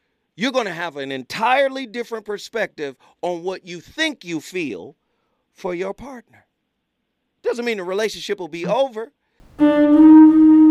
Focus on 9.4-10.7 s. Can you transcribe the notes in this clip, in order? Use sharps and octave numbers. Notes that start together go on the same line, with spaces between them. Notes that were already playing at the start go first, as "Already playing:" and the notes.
D4
D#4
D#4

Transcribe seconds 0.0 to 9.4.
you're going to have an entirely different perspective on what you think you feel for your partner. Doesn't mean the relationship will be hmm. over.